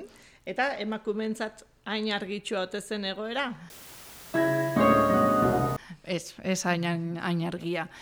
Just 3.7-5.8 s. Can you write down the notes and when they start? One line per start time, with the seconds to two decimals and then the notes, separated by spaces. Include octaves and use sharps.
4.34 C#3 E4 G#6 A#6
4.76 D2 A2 G#3 C#4 C5 C#5 D#5
5.10 G2 B2 G#3 D#5 F#5
5.42 E1 C2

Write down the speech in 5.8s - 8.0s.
Ez, ez hain, argia.